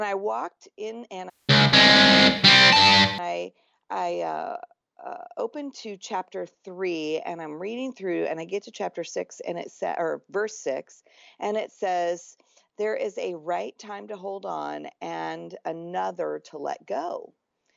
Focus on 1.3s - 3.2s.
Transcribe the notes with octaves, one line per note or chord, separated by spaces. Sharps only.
C#2
C2 G#3
G3 C4
G2 A5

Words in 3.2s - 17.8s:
I I uh, uh, open to chapter three and I'm reading through and I get to chapter six and it says or verse six and it says there is a right time to hold on and another to let go.